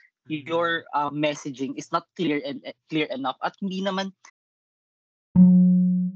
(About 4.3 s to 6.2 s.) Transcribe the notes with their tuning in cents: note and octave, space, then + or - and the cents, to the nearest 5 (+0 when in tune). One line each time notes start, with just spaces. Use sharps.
F#3 -35